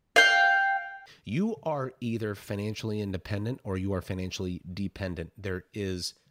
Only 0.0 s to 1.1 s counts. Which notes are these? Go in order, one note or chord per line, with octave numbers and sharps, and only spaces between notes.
F5 G5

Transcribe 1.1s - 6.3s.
You are either financially independent or you are financially dependent. There is